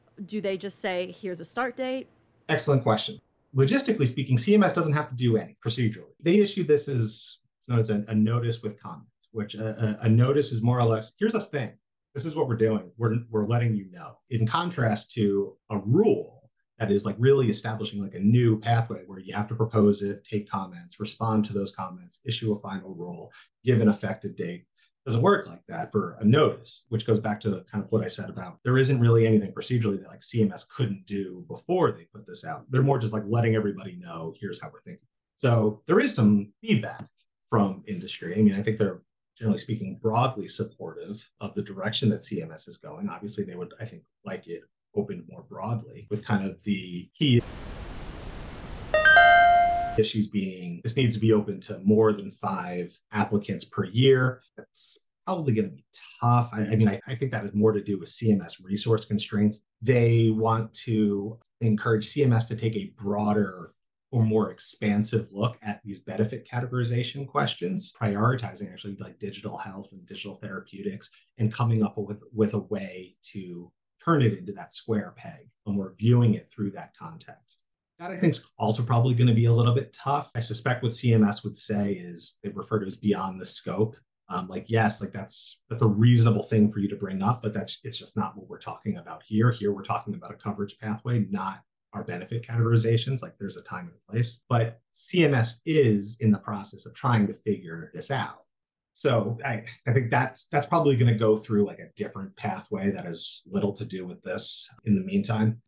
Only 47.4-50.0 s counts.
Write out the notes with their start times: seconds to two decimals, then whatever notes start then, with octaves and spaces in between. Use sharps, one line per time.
48.94 D#5
49.05 G6
49.16 F5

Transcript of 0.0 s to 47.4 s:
Do they just say, here's a start date? Excellent question. Logistically speaking, CMS doesn't have to do any procedurally. They issue this as it's known as a, a notice with comment, which a, a notice is more or less here's a thing. This is what we're doing. We're, we're letting you know. In contrast to a rule that is like really establishing like a new pathway where you have to propose it, take comments, respond to those comments, issue a final rule, give an effective date doesn't work like that for a notice, which goes back to kind of what I said about there isn't really anything procedurally that like CMS couldn't do before they put this out. They're more just like letting everybody know here's how we're thinking. So there is some feedback from industry. I mean, I think they're generally speaking broadly supportive of the direction that CMS is going. Obviously, they would, I think, like it opened more broadly with kind of the key